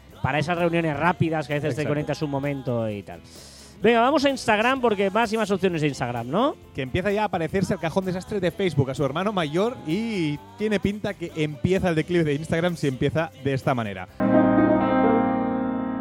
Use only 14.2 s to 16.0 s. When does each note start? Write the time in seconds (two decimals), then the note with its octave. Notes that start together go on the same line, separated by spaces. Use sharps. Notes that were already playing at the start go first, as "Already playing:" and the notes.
Already playing: A#1 G3 A#3 C4 D#4
14.34 D#4
14.58 D#4
14.69 D#4
14.81 C4
15.04 A#3